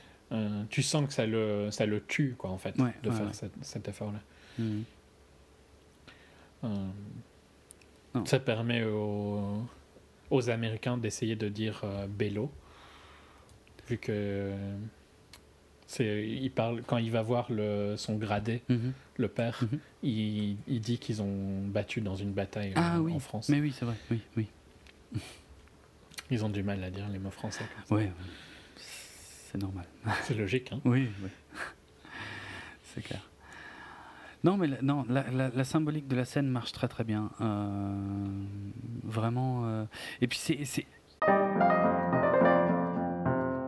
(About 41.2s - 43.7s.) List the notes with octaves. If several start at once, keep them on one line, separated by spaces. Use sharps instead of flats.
D#5
G3 D5
F2 F5
D#5
F2
C3 D#5
D5
C5
F2 D5
F2
F2
C3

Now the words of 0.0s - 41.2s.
Euh, tu sens que ça le, ça le tue, quoi, en fait, de faire cet effort-là. Mhm. Euh, ça permet aux, aux Américains d'essayer de dire Bello, vu que c'est, il parle quand il va voir le, son gradé, mhm. le père, mhm. il, il, dit qu'ils ont battu dans une bataille ah en France. Mais oui, c'est vrai, oui, oui. Ils ont du mal à dire les mots français. Oui, c'est normal. C'est logique, hein Oui, oui. c'est clair. Non, mais la, non, la, symbolique de la scène marche très très bien. Euh, vraiment. Euh, et puis c'est,